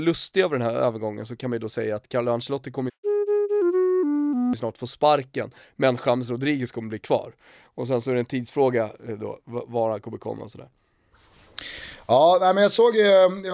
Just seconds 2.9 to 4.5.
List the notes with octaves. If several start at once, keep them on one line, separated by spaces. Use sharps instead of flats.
G#4
G#4
G#4
F4
F#4
D4
B3